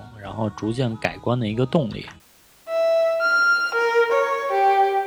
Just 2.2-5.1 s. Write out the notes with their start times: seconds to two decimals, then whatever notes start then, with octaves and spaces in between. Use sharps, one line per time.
2.69 E5
3.21 F6
3.74 A#4
4.11 C#5
4.51 G4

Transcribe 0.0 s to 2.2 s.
然后逐渐改观的一个动力。